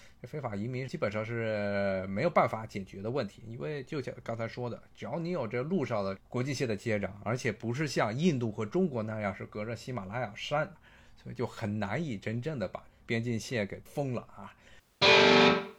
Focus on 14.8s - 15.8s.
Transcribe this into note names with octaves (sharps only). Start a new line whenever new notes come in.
G3 A3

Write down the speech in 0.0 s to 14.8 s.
非法移民基本上是没有办法解决的问题，因为就像刚才说的，只要你有这路上的国际线的接壤，而且不是像印度和中国那样是隔着喜马拉雅山，所以就很难以真正的把边境线给封了啊。